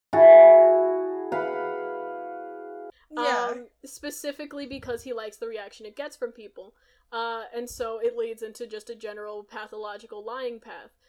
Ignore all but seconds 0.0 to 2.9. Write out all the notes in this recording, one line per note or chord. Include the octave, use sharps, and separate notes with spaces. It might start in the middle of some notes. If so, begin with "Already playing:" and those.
E4 F#4 G#4 A5
B4 F5 F#5 B5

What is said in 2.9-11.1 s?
Yeah. Um, specifically because he likes the reaction it gets from people. Uh, and so it leads into just a general pathological lying path,